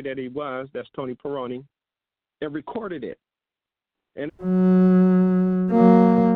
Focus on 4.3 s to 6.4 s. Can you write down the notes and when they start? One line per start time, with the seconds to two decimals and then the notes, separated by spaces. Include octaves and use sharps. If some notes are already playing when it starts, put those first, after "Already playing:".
4.43 F#3
5.72 F#3 A#3